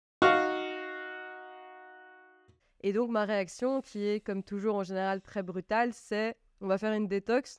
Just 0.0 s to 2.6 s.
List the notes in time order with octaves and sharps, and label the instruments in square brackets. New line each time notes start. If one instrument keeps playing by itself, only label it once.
[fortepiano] D#4 F#4 F5 C#6